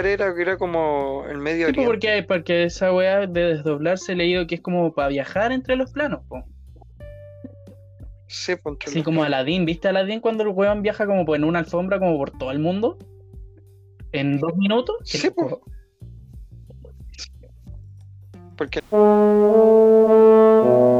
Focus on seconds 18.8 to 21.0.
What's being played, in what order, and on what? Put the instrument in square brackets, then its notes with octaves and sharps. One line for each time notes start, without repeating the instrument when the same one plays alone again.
[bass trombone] G#3
A3
A3
B2